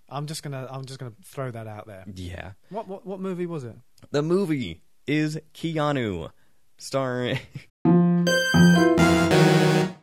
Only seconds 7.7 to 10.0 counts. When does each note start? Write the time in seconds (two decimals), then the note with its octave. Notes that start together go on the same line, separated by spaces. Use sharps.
7.85 F3
8.27 C5 G6
8.54 F2
8.73 E4 F4 B4
8.98 F2 E3 F5
9.31 D#3 F#3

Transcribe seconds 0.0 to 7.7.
I'm just gonna I'm just gonna throw that out there. yeah, What what what movie was it? the movie is Keanu, starring